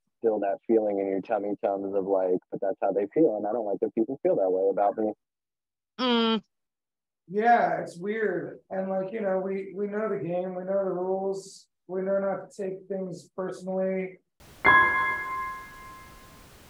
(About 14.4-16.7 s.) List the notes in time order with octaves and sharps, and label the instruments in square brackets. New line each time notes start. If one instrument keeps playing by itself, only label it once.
[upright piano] C6 G#6 C7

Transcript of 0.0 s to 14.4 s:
still that feeling in your tummy tums of like, but that's how they feel, and I don't like that people feel that way about me. Mm, Yeah, it's weird. And like, you know, we we know the game, we know the rules, we know not to take things personally,